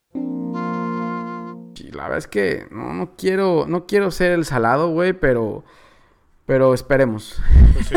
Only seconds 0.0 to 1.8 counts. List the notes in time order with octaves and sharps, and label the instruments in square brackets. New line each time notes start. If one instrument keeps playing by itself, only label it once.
[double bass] F3 A#3 [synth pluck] C4 D4
[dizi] F4